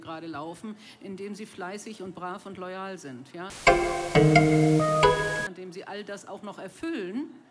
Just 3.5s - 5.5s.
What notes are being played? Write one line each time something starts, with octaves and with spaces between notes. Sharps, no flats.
F4 G4 C5
D3 D#3
F5
D#5
G#4 B4 G#6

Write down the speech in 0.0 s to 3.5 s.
gerade laufen, indem sie fleißig und brav und loyal sind, ja?